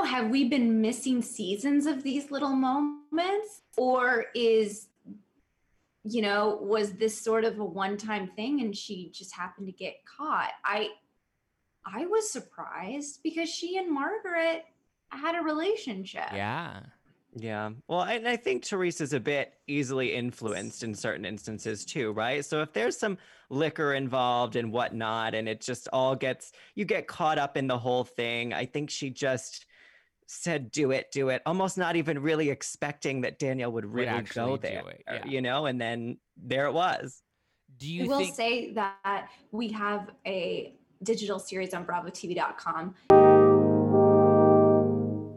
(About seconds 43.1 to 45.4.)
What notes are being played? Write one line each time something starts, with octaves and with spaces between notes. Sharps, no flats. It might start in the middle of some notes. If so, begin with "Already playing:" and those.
Already playing: G#2 D#3 A#3 D#4 G4
D#4 G4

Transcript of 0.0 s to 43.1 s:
Have we been missing seasons of these little moments? Or is, you know, was this sort of a one time thing and she just happened to get caught? I. I was surprised because she and Margaret had a relationship. Yeah. Yeah. Well, and I think Teresa's a bit easily influenced in certain instances too, right? So if there's some liquor involved and whatnot, and it just all gets, you get caught up in the whole thing, I think she just said, do it, do it, almost not even really expecting that Danielle would really actually go do there, it, yeah. you know? And then there it was. Do I you will think say that we have a digital series on BravoTV.com,